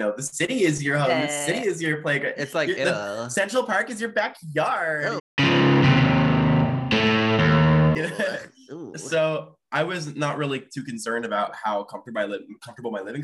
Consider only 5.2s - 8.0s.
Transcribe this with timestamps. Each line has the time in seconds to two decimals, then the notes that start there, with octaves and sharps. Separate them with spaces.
5.39 C#3 F3
5.82 D#2 C3
6.92 A2 A3
7.39 D#2